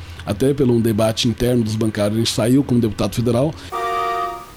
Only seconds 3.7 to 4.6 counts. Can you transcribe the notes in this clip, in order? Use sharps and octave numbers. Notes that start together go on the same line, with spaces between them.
F4 F#4 A#4 A#5 D6 D#6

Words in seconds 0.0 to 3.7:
até pelo um debate interno dos bancários, a gente saiu como deputado federal.